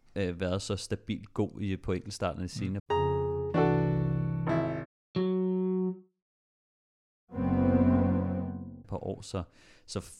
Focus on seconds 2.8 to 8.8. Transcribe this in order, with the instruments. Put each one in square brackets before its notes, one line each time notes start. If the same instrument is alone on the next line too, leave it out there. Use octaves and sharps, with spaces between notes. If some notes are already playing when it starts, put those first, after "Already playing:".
[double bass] F2 C#3 [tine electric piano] G#4 [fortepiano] A#5
[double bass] F1 C2 [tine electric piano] E3 [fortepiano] D4 F#4 A4
[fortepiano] G#1 E4
[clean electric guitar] F#3
[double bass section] F#1 F#2 B3 C4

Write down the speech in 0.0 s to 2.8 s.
øh, været så stabilt god i, på enkeltstarten i sine mm.